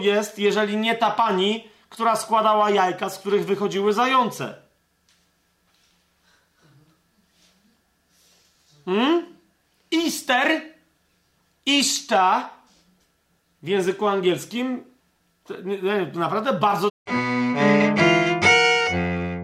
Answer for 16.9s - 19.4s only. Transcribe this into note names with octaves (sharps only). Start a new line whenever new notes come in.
B2 B3
D3 G#3
E3 F4
A#4 F#5
F2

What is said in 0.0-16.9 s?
jest, jeżeli nie ta pani, która składała jajka, z których wychodziły zające? Hmm? Easter, Ishta w języku angielskim naprawdę bardzo